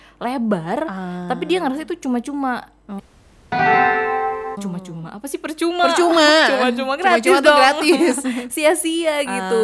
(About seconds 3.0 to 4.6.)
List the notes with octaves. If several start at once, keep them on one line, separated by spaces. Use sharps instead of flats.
B3
G4
A4
C4